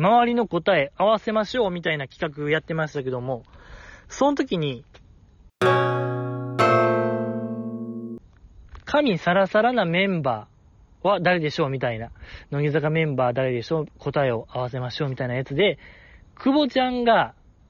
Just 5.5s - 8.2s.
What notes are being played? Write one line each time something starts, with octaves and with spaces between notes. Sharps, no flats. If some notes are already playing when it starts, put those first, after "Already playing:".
B2 C#4
A#2 A3 C5